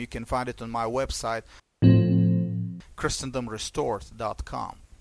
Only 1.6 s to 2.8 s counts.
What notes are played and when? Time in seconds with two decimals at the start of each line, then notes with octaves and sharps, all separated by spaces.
1.82 A2 F3 C4